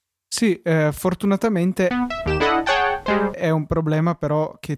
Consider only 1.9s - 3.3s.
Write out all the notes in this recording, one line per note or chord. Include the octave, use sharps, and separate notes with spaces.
B3
E5
D#2 G4 E7
D4 E4 A4 D#5 F#5
G#4 C#5 F#5 G5 A5
G3 G#3 C5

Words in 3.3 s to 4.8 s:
è un problema però che